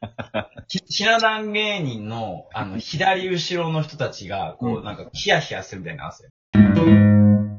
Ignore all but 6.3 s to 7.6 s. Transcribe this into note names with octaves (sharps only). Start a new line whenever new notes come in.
G#2
G2
E3
G#2